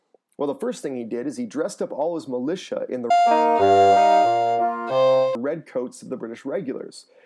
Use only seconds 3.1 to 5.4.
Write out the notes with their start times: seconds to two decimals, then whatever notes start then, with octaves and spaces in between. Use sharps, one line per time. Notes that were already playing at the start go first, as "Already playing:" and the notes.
Already playing: F5
3.26 A#3 D#4
3.59 G2 F5
3.91 G3 D#4
4.24 A#2
4.58 A#3 F4
4.89 C3 C5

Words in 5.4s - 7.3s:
red coats of the British regulars.